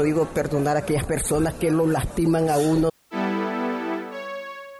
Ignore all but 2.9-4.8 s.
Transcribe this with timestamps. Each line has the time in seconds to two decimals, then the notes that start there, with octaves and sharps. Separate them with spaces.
3.10 G3 B3 E4 A4
4.11 C#5